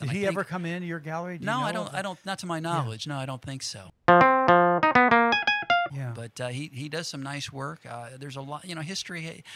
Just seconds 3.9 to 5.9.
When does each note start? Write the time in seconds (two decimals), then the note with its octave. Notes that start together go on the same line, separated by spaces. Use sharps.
4.08 F3
4.21 C4
4.48 F3
4.83 D#4
4.95 B3
5.11 A#3
5.32 G#5
5.47 G#5
5.70 F5